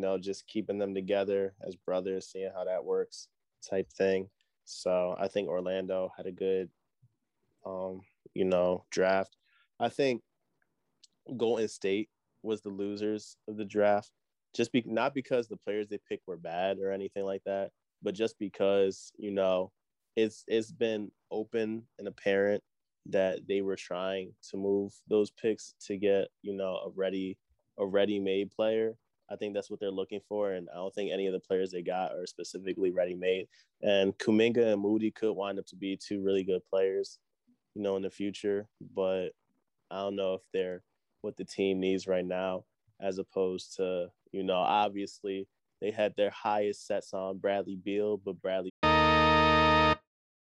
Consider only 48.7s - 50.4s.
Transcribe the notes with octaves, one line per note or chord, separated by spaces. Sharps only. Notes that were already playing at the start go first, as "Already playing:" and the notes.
D#2 A#3 D#4 A4 D#5 A#5